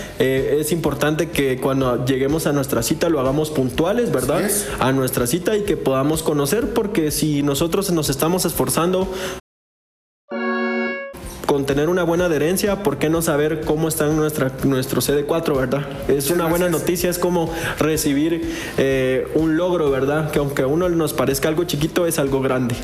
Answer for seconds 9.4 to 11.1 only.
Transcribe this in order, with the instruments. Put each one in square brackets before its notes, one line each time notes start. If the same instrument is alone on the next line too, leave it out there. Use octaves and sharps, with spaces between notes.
[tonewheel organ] A#3 F#4 F6 [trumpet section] C#5